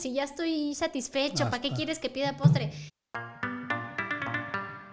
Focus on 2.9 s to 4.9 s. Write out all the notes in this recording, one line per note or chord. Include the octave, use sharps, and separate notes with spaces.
A#2 A#3
G3 B3
A#2 D4
G3 E4
D4
A#2 C#4
D4
G3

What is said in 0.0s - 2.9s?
Si ya estoy satisfecho, ¿para qué quieres que pida postre?